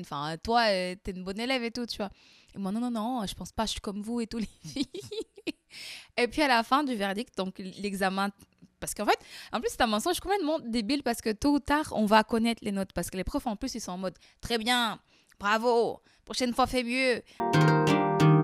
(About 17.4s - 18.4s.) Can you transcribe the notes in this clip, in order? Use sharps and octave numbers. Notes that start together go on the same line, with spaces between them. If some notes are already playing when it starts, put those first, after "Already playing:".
Already playing: G3 A#3 F4
D#3 C5
A#4
C5
G3 A#3 D4
D#3 D5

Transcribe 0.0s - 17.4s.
Enfin, toi, t'es une bonne élève et tout, tu vois. Et moi, non, non, non, je pense pas, je suis comme vous et tous les filles. et puis, à la fin du verdict, donc l'examen parce qu'en fait, en plus, c'est un mensonge complètement débile parce que tôt ou tard, on va connaître les notes. Parce que les profs, en plus, ils sont en mode très bien, bravo, prochaine fois, fais mieux,